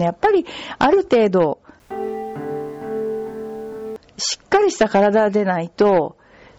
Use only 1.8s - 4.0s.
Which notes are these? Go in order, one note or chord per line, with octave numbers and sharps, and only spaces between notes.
A3 G4
D3
A3
A3
A3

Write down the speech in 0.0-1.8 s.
やっぱりある程度